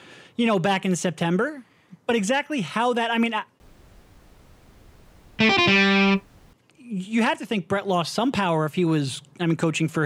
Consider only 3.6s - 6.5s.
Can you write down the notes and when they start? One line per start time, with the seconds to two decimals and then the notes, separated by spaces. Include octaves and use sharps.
5.40 A3
5.49 G4
5.58 F4
5.67 G3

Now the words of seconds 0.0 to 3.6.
you know, back in September. But exactly how that, I mean,